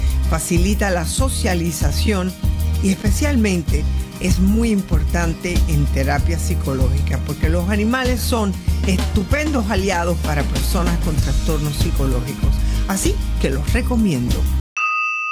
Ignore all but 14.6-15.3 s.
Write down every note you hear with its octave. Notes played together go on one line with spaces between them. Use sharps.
D#6 E7